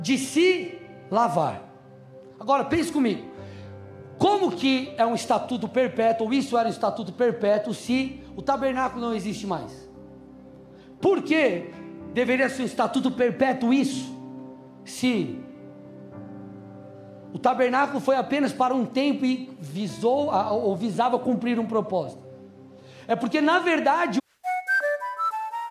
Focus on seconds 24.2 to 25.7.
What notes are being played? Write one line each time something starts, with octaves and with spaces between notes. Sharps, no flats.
F#5
G6
D5
B5
E6
A5
A#5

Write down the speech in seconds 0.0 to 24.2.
de se lavar. Agora pense comigo. Como que é um estatuto perpétuo, ou isso era um estatuto perpétuo, se o tabernáculo não existe mais? Por que deveria ser um estatuto perpétuo isso? Se o tabernáculo foi apenas para um tempo e visou ou visava cumprir um propósito. É porque na verdade